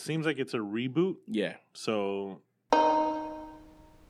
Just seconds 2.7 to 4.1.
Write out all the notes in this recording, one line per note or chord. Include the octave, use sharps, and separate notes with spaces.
D#4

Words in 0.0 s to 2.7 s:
seems like it's a reboot. Yeah. So